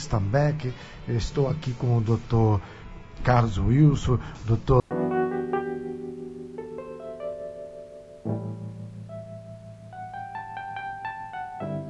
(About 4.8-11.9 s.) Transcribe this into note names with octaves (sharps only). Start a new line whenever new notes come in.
F#2 E3 B3 D4 F#4
F#4
G4
G4
A4
C5
E5
D5
A2 E3 G3
E5
F#5
G5
A5
G5
G5
A5
F#5
G2 D3 G3 C4 E4 E5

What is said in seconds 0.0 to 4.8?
Stambeck, estou aqui com o Dr. Carlos Wilson, Dr.